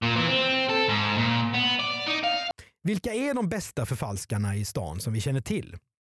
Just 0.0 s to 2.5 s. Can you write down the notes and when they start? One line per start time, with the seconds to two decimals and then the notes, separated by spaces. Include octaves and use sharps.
0.03 A#2
0.16 E3
0.28 C4
0.69 A4
0.89 G#2
1.18 A#2
1.54 B3
1.80 D5
2.07 D#4
2.24 F5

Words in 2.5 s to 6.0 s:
vilka är de bästa förfalskarna i stan som vi känner till?